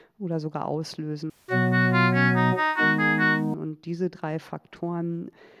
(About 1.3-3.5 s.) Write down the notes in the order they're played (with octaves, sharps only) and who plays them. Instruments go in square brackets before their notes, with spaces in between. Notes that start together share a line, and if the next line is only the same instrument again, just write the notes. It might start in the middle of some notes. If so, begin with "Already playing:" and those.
[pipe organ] B2 F#3 B3 [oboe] F#4
[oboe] F#4
F4
C#4
D#4
D#4
[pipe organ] D#3 G#3 B3 D#4 [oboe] F#4
[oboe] G#4
F#4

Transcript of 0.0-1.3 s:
oder sogar auslösen.